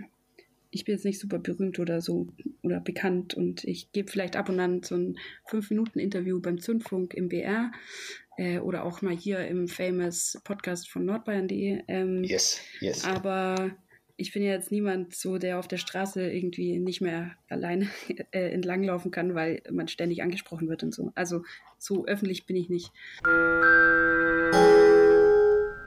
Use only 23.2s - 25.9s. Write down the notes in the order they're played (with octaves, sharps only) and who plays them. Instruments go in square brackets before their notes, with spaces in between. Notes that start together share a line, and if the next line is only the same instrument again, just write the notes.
[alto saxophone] E3 [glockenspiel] F6
[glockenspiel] E6 G6
[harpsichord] G#3 C#4 G4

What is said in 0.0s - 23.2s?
ich bin jetzt nicht super berühmt oder so oder bekannt und ich gebe vielleicht ab und an so ein fünf Minuten Interview beim Zündfunk im BR äh, oder auch mal hier im famous Podcast von nordbayern.de. Ähm, yes, yes. Aber ich bin ja jetzt niemand so, der auf der Straße irgendwie nicht mehr alleine äh, entlanglaufen kann, weil man ständig angesprochen wird und so. Also so öffentlich bin ich nicht.